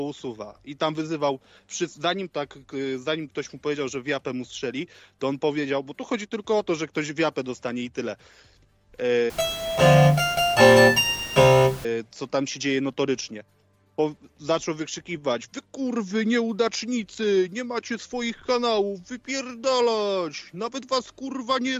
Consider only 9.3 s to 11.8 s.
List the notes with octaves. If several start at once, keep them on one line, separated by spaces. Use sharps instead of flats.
E5
E2 D3 F3
F5
F5
A#2 G3 C4 A5
A5
A#5
C2 C3 G3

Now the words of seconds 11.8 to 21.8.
co tam się dzieje notorycznie. Po, zaczął wykrzykiwać, wy kurwy nieudacznicy, nie macie swoich kanałów, wypierdalać, nawet was kurwa nie